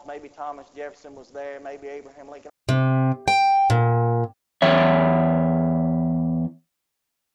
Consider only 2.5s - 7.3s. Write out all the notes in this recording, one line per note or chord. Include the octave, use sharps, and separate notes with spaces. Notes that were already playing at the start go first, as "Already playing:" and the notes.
C3
G5
A#2
E2 C#5 E5